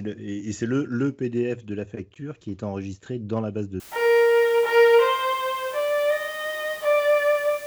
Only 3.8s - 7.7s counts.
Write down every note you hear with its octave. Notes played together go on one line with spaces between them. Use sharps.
A#4
A#4
C5
D5
D#5
D5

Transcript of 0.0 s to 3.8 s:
et c'est le, le, PDF de la facture qui est enregistré dans la base de